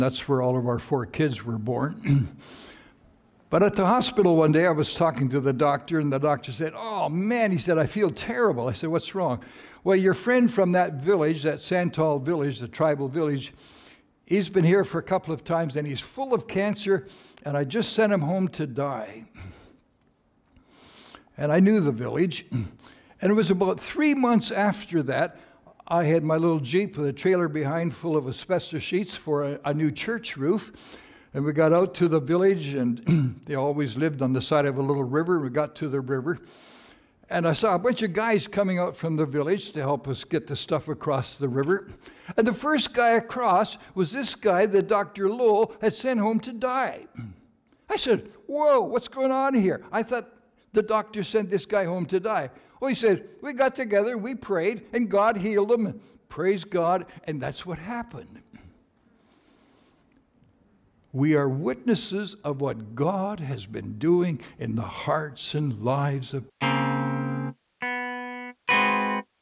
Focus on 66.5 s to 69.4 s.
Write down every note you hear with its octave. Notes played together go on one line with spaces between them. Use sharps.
C#3 A#3 C4
B3
G#3 C4 F#4 B4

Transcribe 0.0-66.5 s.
that's where all of our four kids were born. but at the hospital one day, I was talking to the doctor, and the doctor said, Oh man, he said, I feel terrible. I said, What's wrong? Well, your friend from that village, that Santal village, the tribal village, he's been here for a couple of times and he's full of cancer, and I just sent him home to die and I knew the village. Mm. And it was about three months after that, I had my little Jeep with a trailer behind full of asbestos sheets for a, a new church roof. And we got out to the village, and they always lived on the side of a little river. We got to the river, and I saw a bunch of guys coming out from the village to help us get the stuff across the river. And the first guy across was this guy that Dr. Lowell had sent home to die. I said, Whoa, what's going on here? I thought the doctor sent this guy home to die. Well, he said, We got together, we prayed, and God healed him. Praise God. And that's what happened. We are witnesses of what God has been doing in the hearts and lives of